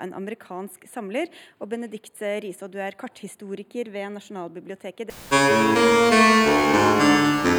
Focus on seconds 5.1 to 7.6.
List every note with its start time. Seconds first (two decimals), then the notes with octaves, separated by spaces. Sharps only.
5.32 C#3
5.50 A2
5.76 A#3
6.12 A3
6.46 D2
6.73 G#2
6.99 D3
7.44 F2